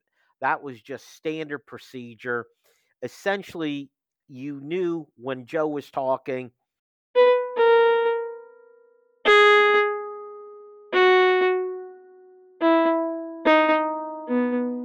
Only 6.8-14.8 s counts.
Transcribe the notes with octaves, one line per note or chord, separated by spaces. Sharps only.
B4
A#4
G#4
F#4
E4
D#4
B3